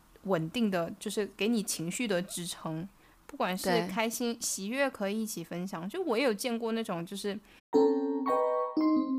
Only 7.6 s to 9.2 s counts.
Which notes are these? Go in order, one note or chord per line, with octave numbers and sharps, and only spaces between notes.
C4 C#4 A4 G5 A#5
B4 D#5 G5 A#5 B5 C#6
D#4 C6
C4